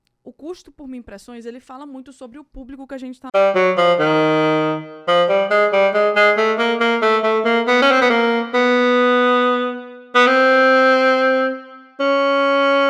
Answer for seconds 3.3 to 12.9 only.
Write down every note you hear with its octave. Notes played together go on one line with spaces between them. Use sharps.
G3
F#3
F3
D#3
F3
G3
G#3
G3
G#3
G#3
A3
A#3
A#3
A3
A3
A#3
B3
C#4
C4
B3
A#3
B3
B3
C4
C#4